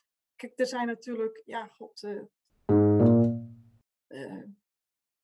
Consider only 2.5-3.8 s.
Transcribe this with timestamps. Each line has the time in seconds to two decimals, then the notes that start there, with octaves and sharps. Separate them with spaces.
2.69 G#2
2.99 A#2